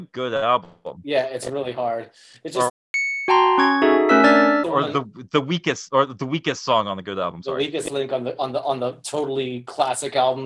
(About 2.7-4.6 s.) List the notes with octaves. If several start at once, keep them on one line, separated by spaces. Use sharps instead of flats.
C#7
F#4 G5 A5 A#5 C6
C#4 C#6 G#6
D#4 F#4 G#4 A4 E5
A3 C#4 A#4 E5 E6 B6
D4 D5 E6 F6 A6 B6